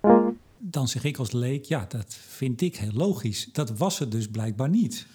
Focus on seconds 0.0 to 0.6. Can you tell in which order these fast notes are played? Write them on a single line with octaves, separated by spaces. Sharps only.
G#3 F4 A#3